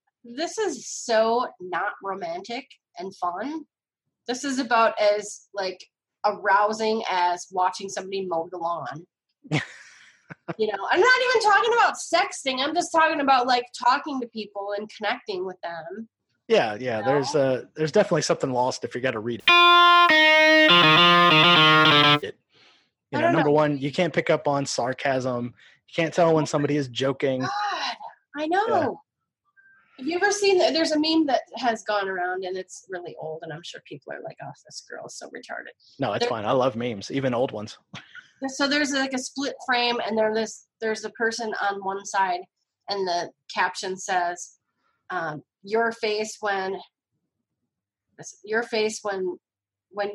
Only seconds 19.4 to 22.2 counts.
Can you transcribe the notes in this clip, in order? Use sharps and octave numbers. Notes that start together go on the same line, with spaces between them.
F4
D#4
F3
D#3
F3
D#3
F3
D#3
D#3
D3
D3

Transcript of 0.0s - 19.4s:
this is so not romantic and fun This is about as like arousing as watching somebody mow the lawn. you know, I'm not even talking about sexting. I'm just talking about like talking to people and connecting with them. Yeah, yeah. You know? There's uh there's definitely something lost if you got to read